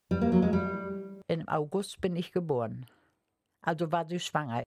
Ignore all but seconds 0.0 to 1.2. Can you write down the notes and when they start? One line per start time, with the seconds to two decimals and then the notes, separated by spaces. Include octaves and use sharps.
0.11 G3
0.21 A#3
0.32 F#3
0.42 G#3
0.53 G3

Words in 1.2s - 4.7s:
Im August bin ich geboren. Also war sie schwanger,